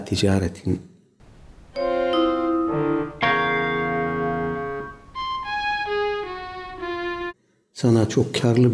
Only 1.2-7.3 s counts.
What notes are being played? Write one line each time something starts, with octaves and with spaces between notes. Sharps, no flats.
C4 F4 C5 C#5
E4 D#6
D3 D#3
E2 C#3 A#4 C#5 F5 C#6 G6
C6
G#5
G#4
F#4
F4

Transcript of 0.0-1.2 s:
ticaretin.